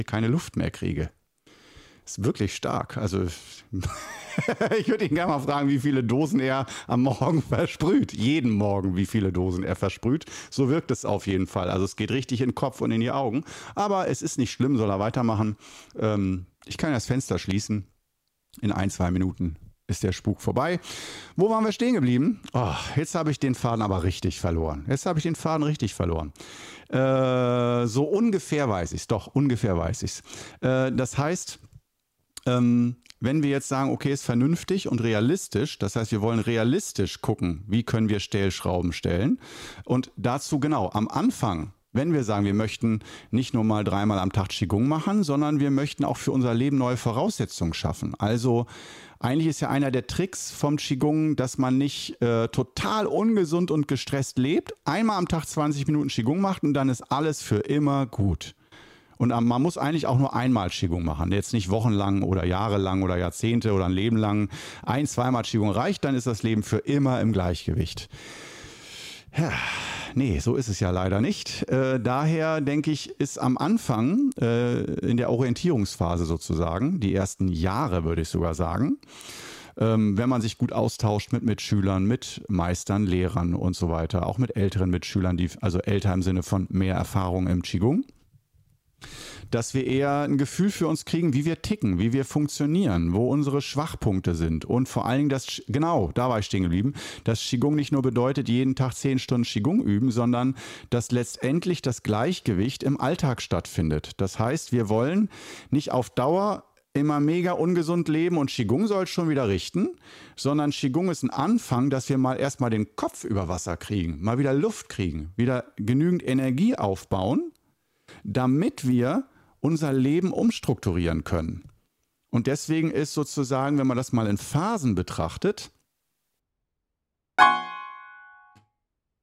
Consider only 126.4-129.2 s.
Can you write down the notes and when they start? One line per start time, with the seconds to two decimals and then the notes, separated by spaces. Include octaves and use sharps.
127.39 F#5 G#5 C6 C#6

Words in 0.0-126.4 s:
keine Luft mehr kriege. Ist wirklich stark. Also ich würde ihn gerne mal fragen, wie viele Dosen er am Morgen versprüht. Jeden Morgen, wie viele Dosen er versprüht. So wirkt es auf jeden Fall. Also es geht richtig in den Kopf und in die Augen. Aber es ist nicht schlimm, soll er weitermachen. Ähm, ich kann das Fenster schließen. In ein, zwei Minuten ist der Spuk vorbei. Wo waren wir stehen geblieben? Oh, jetzt habe ich den Faden aber richtig verloren. Jetzt habe ich den Faden richtig verloren. Äh, so ungefähr weiß ich es. Doch, ungefähr weiß ich es. Äh, das heißt, ähm, wenn wir jetzt sagen, okay, ist vernünftig und realistisch, das heißt, wir wollen realistisch gucken, wie können wir Stellschrauben stellen. Und dazu genau, am Anfang wenn wir sagen, wir möchten nicht nur mal dreimal am Tag Qigong machen, sondern wir möchten auch für unser Leben neue Voraussetzungen schaffen. Also eigentlich ist ja einer der Tricks vom Qigong, dass man nicht äh, total ungesund und gestresst lebt, einmal am Tag 20 Minuten Qigong macht und dann ist alles für immer gut. Und man muss eigentlich auch nur einmal Qigong machen. Jetzt nicht wochenlang oder jahrelang oder Jahrzehnte oder ein Leben lang. Ein, zweimal Qigong reicht, dann ist das Leben für immer im Gleichgewicht. Ja, nee, so ist es ja leider nicht. Äh, daher denke ich, ist am Anfang, äh, in der Orientierungsphase sozusagen, die ersten Jahre würde ich sogar sagen, ähm, wenn man sich gut austauscht mit Mitschülern, mit Meistern, Lehrern und so weiter, auch mit älteren Mitschülern, die, also älter im Sinne von mehr Erfahrung im Qigong, dass wir eher ein Gefühl für uns kriegen, wie wir ticken, wie wir funktionieren, wo unsere Schwachpunkte sind und vor allen Dingen das, genau, da war ich stehen geblieben, dass Qigong nicht nur bedeutet, jeden Tag zehn Stunden Qigong üben, sondern dass letztendlich das Gleichgewicht im Alltag stattfindet. Das heißt, wir wollen nicht auf Dauer immer mega ungesund leben und Qigong soll schon wieder richten, sondern Qigong ist ein Anfang, dass wir mal erstmal den Kopf über Wasser kriegen, mal wieder Luft kriegen, wieder genügend Energie aufbauen, damit wir unser Leben umstrukturieren können. Und deswegen ist sozusagen, wenn man das mal in Phasen betrachtet,